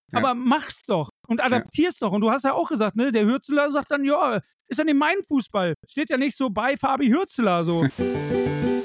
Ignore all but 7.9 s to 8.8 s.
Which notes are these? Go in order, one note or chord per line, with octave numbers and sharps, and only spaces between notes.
B3 G4
D3
B3 G4
D3
B3 G4